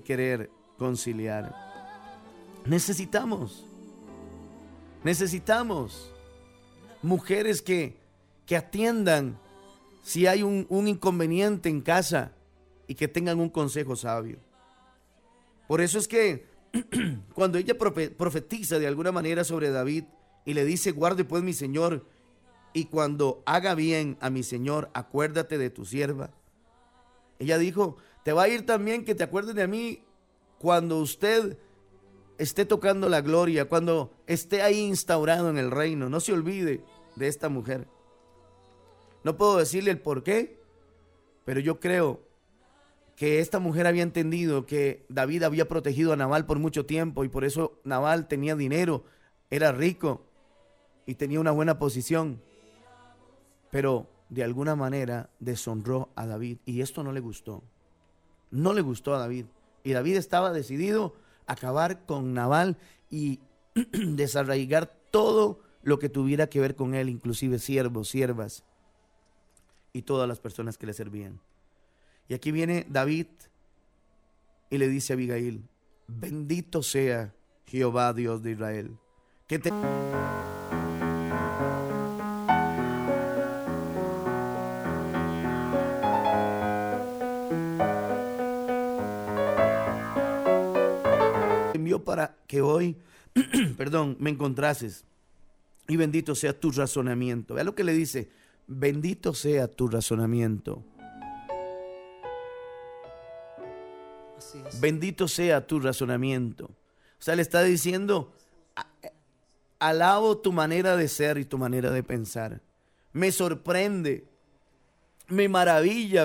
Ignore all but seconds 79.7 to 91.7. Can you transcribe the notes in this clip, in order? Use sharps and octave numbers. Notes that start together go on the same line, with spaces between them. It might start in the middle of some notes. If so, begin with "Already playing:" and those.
Already playing: G#3
C#3
F#1
F#1
E2
E2
F#1
C#3
G#3
G#3
E2 F#5 A5
B2
C#4
C#4
E2
F#3
B2
F#3
E2
E2
B2
C#4
G#2 G#5
A5
E5 G#5
G#2
G#2
B3
B3
E3
G#2 D5 F#5
B3
B3
B3
G#2
G#2
C#5
D5
A1 C#5 E5
A1
C#4
F#3 C#5 E5
C#4 B4 D5
A1 C#5
D5
A4 C#5
G#2 A4
G#4
A4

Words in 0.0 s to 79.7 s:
querer conciliar? Necesitamos. Necesitamos mujeres que, que atiendan si hay un, un inconveniente en casa y que tengan un consejo sabio. Por eso es que cuando ella profetiza de alguna manera sobre David y le dice, guarde pues mi Señor, y cuando haga bien a mi Señor, acuérdate de tu sierva. Ella dijo, te va a ir también que te acuerdes de mí cuando usted esté tocando la gloria, cuando esté ahí instaurado en el reino. No se olvide de esta mujer. No puedo decirle el por qué, pero yo creo que esta mujer había entendido que David había protegido a Naval por mucho tiempo y por eso Naval tenía dinero, era rico y tenía una buena posición. Pero de alguna manera deshonró a David y esto no le gustó. No le gustó a David. Y David estaba decidido acabar con Naval y desarraigar todo lo que tuviera que ver con él, inclusive siervos, siervas y todas las personas que le servían. Y aquí viene David y le dice a Abigail, bendito sea Jehová Dios de Israel, que te